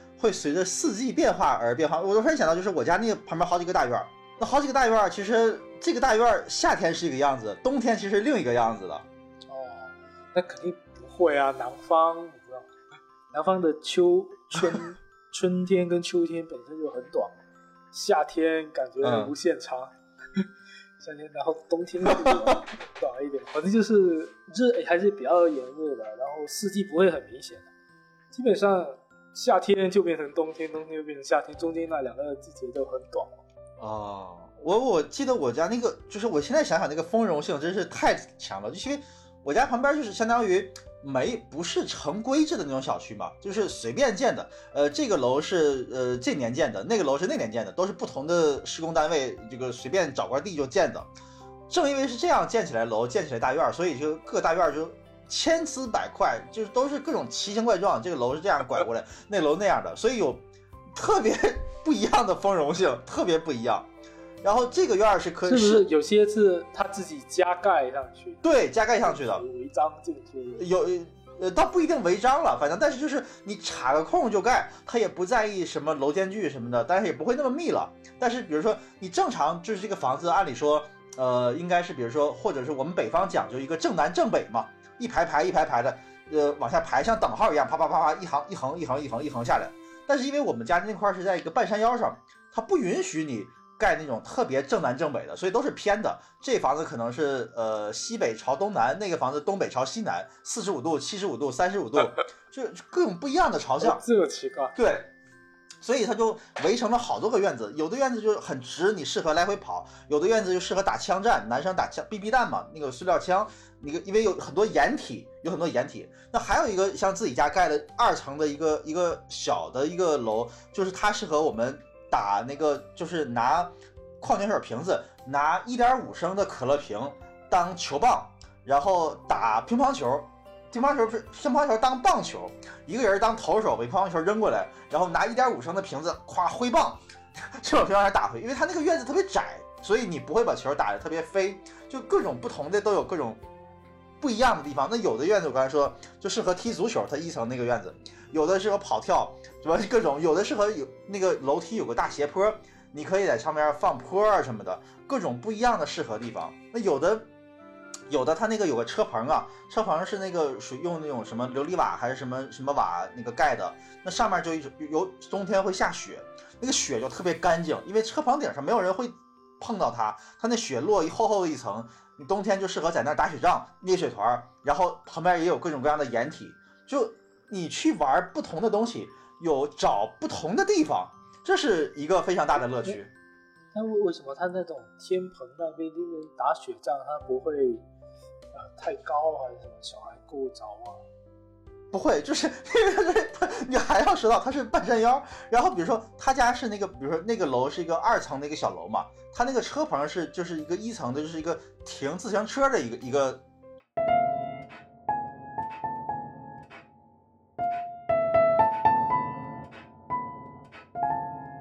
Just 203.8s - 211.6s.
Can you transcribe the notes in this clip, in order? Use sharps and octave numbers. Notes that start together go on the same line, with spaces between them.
E5
F5
G#5
A5
A5
G#5
F5
E5
E5
A5
A5
B5
B5
F5
G#5
A5